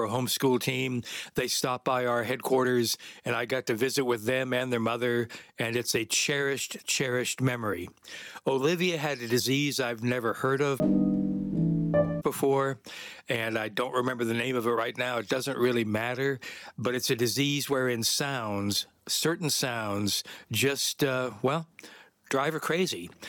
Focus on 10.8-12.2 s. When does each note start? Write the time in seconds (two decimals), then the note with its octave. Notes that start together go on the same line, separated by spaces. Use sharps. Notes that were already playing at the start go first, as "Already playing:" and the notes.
Already playing: D#3 G3 B3 D4 D#5
11.53 E3 A3 D4
11.94 D5